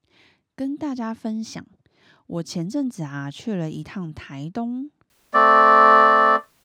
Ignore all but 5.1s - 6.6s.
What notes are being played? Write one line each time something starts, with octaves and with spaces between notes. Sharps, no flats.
A3 C4 D5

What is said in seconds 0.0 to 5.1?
跟大家分享。我前阵子啊去了一趟台东，